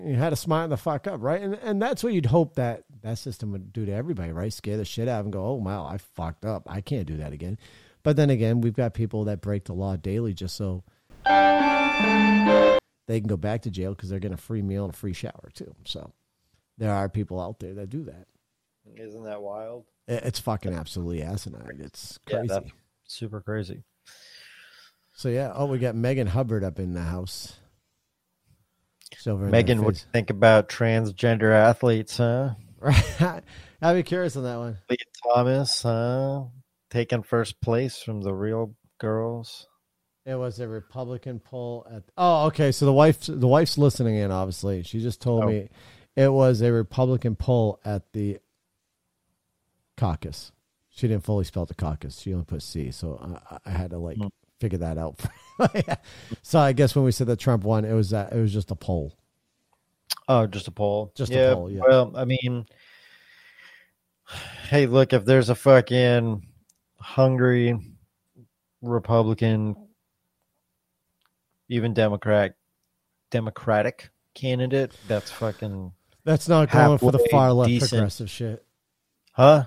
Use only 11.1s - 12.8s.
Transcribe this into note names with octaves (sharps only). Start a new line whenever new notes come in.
D4 D5 G5
C#4 A5 D6
G#3 A4
D#4 G#4 C5 D5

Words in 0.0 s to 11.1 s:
You had to smarten the fuck up, right? And and that's what you'd hope that that system would do to everybody, right? Scare the shit out of them and go, oh wow, I fucked up. I can't do that again. But then again, we've got people that break the law daily just so